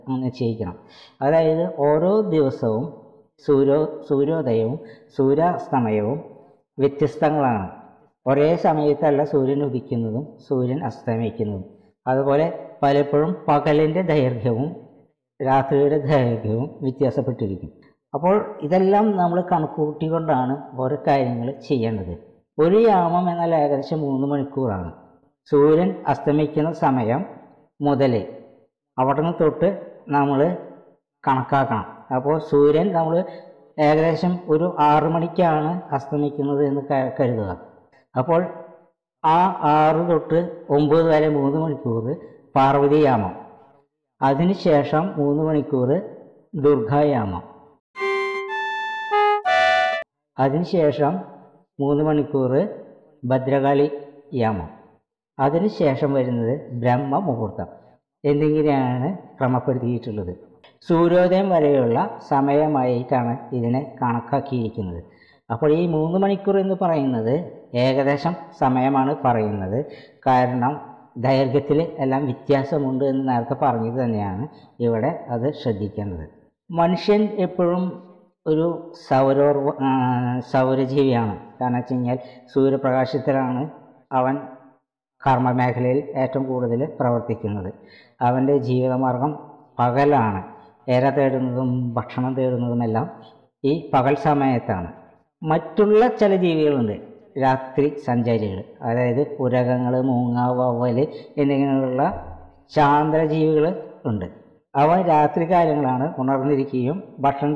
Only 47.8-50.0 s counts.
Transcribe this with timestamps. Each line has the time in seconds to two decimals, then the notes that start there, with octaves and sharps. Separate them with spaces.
47.96 G4 C6
48.50 A5
49.12 G#4
49.46 D5 E5 F#5